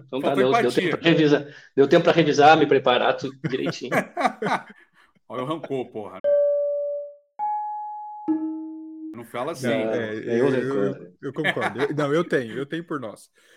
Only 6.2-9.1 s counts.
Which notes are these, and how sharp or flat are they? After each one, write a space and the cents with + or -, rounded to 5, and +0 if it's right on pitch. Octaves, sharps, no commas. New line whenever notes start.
D5 -30
G#5 +25
D#4 +30